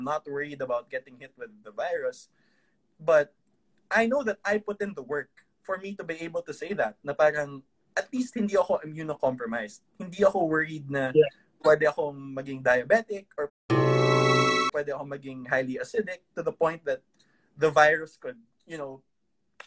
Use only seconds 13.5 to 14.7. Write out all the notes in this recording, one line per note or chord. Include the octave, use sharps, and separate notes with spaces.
B1 C3 E4 C#6 E6 B6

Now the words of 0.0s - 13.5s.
not worried about getting hit with the virus, but I know that I put in the work for me to be able to say that. Na parang at least hindi ako immunocompromised. Hindi ako worried na yeah. pwede akong maging diabetic or